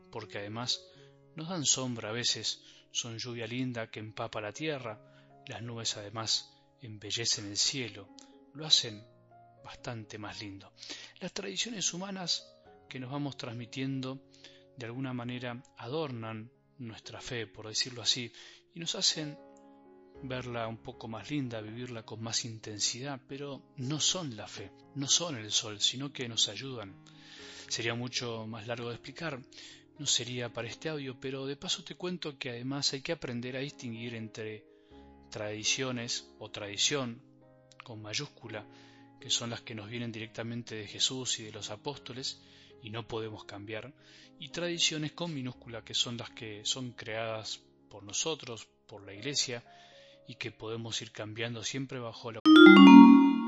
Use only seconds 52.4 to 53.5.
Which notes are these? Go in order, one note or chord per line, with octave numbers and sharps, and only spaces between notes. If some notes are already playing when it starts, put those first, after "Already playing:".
D#4
F4
G3
C#4
A#3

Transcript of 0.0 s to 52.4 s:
porque además nos dan sombra a veces, son lluvia linda que empapa la tierra, las nubes además embellecen el cielo, lo hacen bastante más lindo. Las tradiciones humanas que nos vamos transmitiendo de alguna manera adornan nuestra fe, por decirlo así, y nos hacen verla un poco más linda, vivirla con más intensidad, pero no son la fe, no son el sol, sino que nos ayudan. Sería mucho más largo de explicar, no sería para este audio, pero de paso te cuento que además hay que aprender a distinguir entre tradiciones o tradición con mayúscula, que son las que nos vienen directamente de Jesús y de los apóstoles, y no podemos cambiar, y tradiciones con minúscula, que son las que son creadas por nosotros, por la Iglesia, y que podemos ir cambiando siempre bajo la